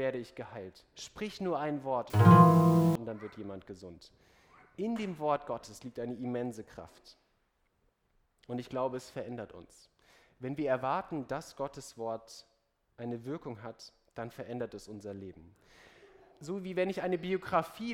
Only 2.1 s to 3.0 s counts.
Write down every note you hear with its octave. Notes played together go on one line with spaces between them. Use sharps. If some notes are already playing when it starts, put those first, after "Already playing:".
G#2
A#2
F3
E3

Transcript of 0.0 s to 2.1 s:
werde ich geheilt. Sprich nur ein Wort